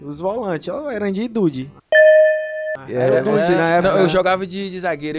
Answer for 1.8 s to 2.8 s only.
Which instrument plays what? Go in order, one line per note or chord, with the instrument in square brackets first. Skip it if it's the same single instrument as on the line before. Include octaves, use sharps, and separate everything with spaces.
[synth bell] D#5 A6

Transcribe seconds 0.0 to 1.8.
Os volantes, ó, Erandi e Dude.